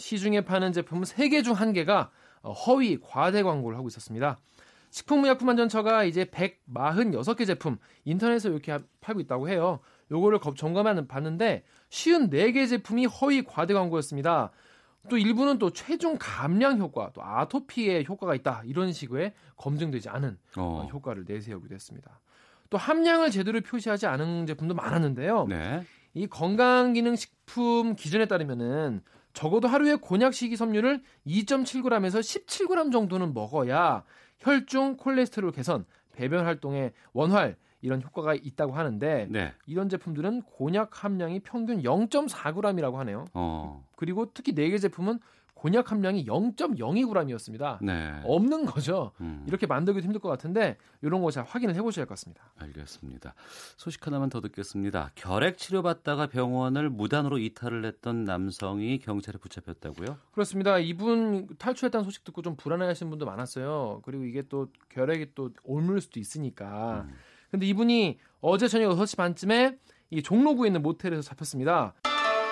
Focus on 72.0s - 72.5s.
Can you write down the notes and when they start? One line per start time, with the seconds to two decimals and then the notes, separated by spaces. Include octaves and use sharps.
72.05 D4 E6
72.18 E6
72.24 A3